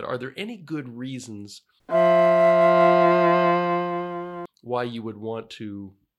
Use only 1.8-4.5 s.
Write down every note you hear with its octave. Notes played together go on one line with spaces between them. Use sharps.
F3 E5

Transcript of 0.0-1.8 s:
Are there any good reasons